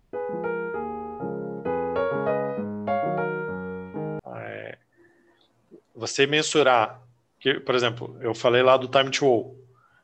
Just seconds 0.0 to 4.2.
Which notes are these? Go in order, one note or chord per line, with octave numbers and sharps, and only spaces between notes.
G#4 B4
F3 G#3
A#4
D#2 G#4
C#3 F3 G#3 A#4
F2 G#4 B4
A#4 C#5
C#3 G#3
B4 D#5
G#2
C#5 F5
D#3 F#3
A#4
F#2
D#3 G#3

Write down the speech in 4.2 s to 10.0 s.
É, você mensurar, que, por exemplo, eu falei lá do time to all.